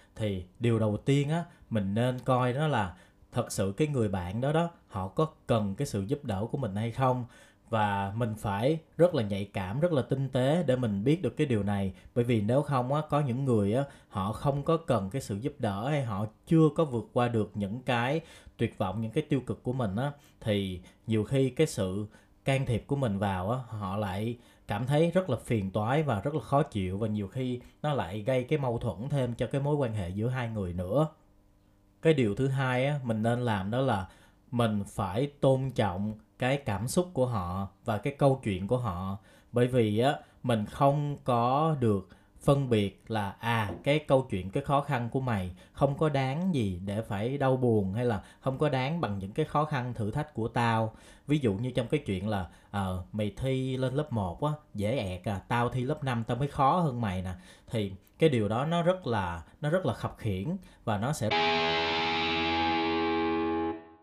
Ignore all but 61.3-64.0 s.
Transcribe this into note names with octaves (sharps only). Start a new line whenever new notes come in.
E4 G#4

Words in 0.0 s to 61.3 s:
Thì điều đầu tiên á, mình nên coi đó là thật sự cái người bạn đó đó, họ có cần cái sự giúp đỡ của mình hay không? Và mình phải rất là nhạy cảm, rất là tinh tế để mình biết được cái điều này. Bởi vì nếu không á, có những người á, họ không có cần cái sự giúp đỡ hay họ chưa có vượt qua được những cái tuyệt vọng, những cái tiêu cực của mình á, thì nhiều khi cái sự can thiệp của mình vào á, họ lại cảm thấy rất là phiền toái và rất là khó chịu và nhiều khi nó lại gây cái mâu thuẫn thêm cho cái mối quan hệ giữa hai người nữa. Cái điều thứ hai á, mình nên làm đó là mình phải tôn trọng cái cảm xúc của họ và cái câu chuyện của họ. Bởi vì á, mình không có được phân biệt là à cái câu chuyện cái khó khăn của mày không có đáng gì để phải đau buồn hay là không có đáng bằng những cái khó khăn thử thách của tao. Ví dụ như trong cái chuyện là à, mày thi lên lớp 1 á dễ ẹt à tao thi lớp 5 tao mới khó hơn mày nè. Thì cái điều đó nó rất là nó rất là khập khiển và nó sẽ